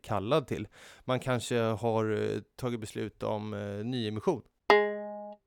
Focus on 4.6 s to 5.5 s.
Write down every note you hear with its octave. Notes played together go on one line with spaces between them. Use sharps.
G#3